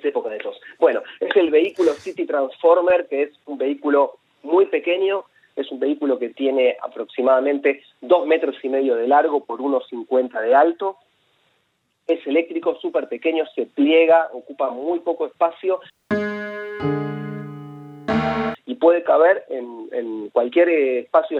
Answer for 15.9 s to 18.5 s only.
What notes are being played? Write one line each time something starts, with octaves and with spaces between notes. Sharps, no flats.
G#3 G#4
D3 G#4
D#2 D#3 A3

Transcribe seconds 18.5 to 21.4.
y puede caber en, cualquier espacio de